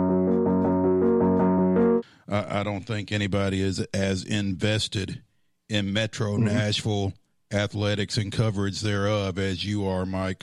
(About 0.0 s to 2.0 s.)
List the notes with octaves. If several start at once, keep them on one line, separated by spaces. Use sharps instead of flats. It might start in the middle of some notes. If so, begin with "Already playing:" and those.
Already playing: F#2
F#3
A#3
F#2
F#2
F#3
A#3
F#2
F#2
F#3
A#3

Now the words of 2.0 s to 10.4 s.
I, I don't think anybody is as invested in Metro Mm-hmm. Nashville athletics and coverage thereof as you are, Mike.